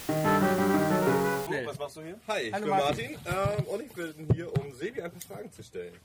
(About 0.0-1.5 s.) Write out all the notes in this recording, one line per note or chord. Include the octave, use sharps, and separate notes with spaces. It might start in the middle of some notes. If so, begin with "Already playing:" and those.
D#3
G2 A4
F#3 G4
G2 G4
G4
D#3
G4
F#3 A4
A#4
C#3 B4
A#4
B4